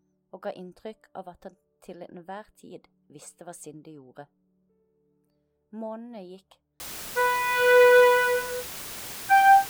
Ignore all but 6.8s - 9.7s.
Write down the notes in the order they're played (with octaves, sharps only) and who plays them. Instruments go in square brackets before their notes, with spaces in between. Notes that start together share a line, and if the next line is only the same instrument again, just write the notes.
[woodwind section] B4
G5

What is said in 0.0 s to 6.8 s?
og ga inntrykk av at han til enhver tid visste hva Cindy gjorde. Månedene gikk,